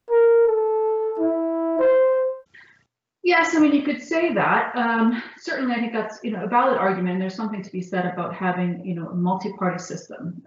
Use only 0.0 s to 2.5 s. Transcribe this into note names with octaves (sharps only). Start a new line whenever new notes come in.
A#4
A4
E4
C5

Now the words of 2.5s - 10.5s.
Yes, I mean you could say that. Um, certainly, I think that's you know a valid argument. There's something to be said about having you know a multi-party system.